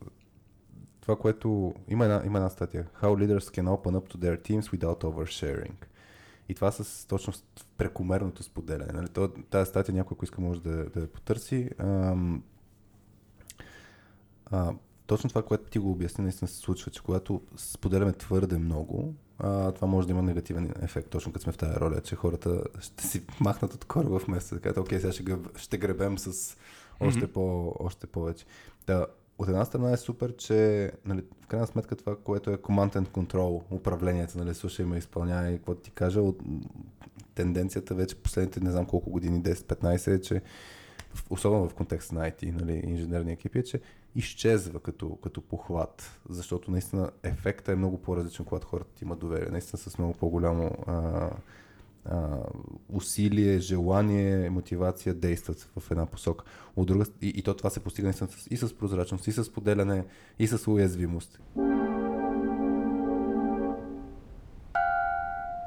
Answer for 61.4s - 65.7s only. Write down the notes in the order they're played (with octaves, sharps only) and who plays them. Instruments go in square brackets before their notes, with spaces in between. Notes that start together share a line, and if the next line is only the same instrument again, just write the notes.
[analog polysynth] A3 A#3 C#4 G4 G5
[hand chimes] F5 G5 F6 F#6